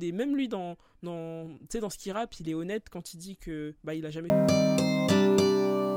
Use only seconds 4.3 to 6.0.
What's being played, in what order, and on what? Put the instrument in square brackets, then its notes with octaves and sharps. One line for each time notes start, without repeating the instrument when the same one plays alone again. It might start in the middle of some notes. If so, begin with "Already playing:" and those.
Already playing: [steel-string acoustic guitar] D#3 G3 C4 D#4
D5
C5
C3 G3 D4 D5
D5